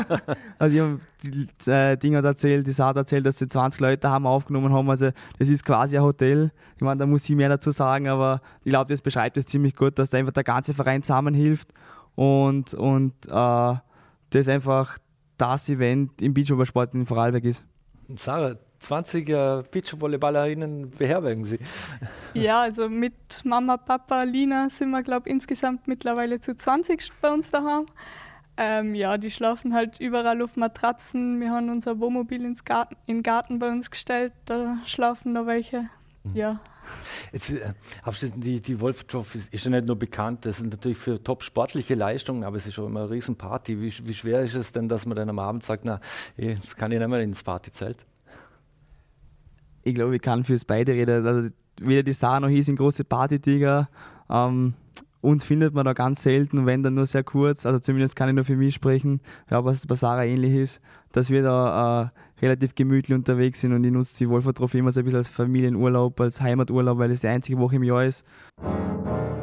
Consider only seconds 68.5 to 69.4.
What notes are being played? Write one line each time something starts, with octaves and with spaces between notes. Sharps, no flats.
E2 G2 D3 F#3 G#3 C4
D#2 A#2 D3 F3 G#3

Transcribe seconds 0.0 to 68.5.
also ich habe die äh, Dinge erzählt, die Saat erzählt, dass sie 20 Leute haben aufgenommen haben, also das ist quasi ein Hotel. Ich meine, da muss ich mehr dazu sagen, aber ich glaube, das beschreibt es ziemlich gut, dass da einfach der ganze Verein zusammenhilft und, und äh, das einfach das Event im Beachvolleyballsport in Vorarlberg ist. Sarah, 20 äh, Beachvolleyballerinnen beherbergen Sie. Ja, also mit Mama, Papa, Lina sind wir, glaube ich, insgesamt mittlerweile zu 20 bei uns daheim. Ähm, ja, die schlafen halt überall auf Matratzen. Wir haben unser Wohnmobil ins Garten, in den Garten bei uns gestellt, da schlafen noch welche. Mhm. Ja. Jetzt, äh, die, die Wolf Trophy ist ja nicht nur bekannt, das ist natürlich für top sportliche Leistungen, aber es ist auch immer eine Riesenparty. Wie, wie schwer ist es denn, dass man dann am Abend sagt, na, jetzt kann ich nicht mehr ins Partyzelt? Ich glaube, ich kann fürs beide reden. Also, weder die Sarah noch ich sind große Partytiger. Ähm, uns findet man da ganz selten, wenn dann nur sehr kurz, also zumindest kann ich nur für mich sprechen, ja, was bei Sarah ähnlich ist, dass wir da äh, relativ gemütlich unterwegs sind und ich nutze die Wolfer Trophy immer so ein bisschen als Familienurlaub, als Heimaturlaub, weil es die einzige Woche im Jahr ist,